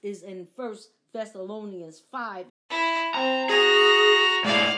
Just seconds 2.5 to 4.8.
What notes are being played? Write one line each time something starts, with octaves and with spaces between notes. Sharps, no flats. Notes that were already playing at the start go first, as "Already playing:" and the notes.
E4
C4 A#5
F#4 G#4 A#5
G#2 E4 D5 F5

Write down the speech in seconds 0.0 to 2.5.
is in First Thessalonians 5